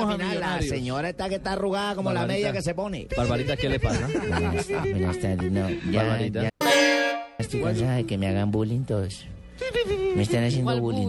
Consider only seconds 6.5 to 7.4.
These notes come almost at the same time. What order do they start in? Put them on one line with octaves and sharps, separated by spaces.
D4 A#3 C#4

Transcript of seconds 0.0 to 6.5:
la final. La señora está que está arrugada como la media que se pone. Barbarita, ¿qué le pasa? Buenas, buenas tardes. No, ya, ya